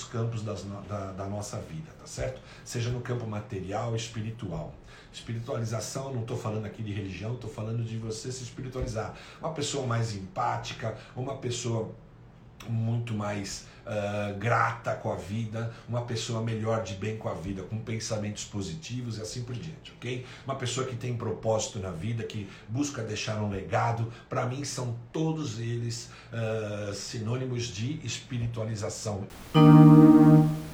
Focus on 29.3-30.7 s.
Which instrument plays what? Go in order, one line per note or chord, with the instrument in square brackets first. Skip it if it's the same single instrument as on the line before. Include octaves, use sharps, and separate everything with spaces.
[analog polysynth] D#3 [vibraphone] A#3 D4 D#4